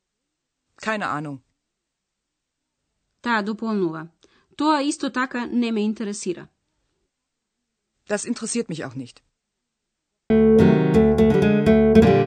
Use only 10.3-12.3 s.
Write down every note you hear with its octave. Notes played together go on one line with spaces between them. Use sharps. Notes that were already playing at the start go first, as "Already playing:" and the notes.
Already playing: D2 A3
C3 D#3 F#3
D2 A3
A3
D3 G3
G#3
D2 A3
A3
A#2 D3 G3 A#3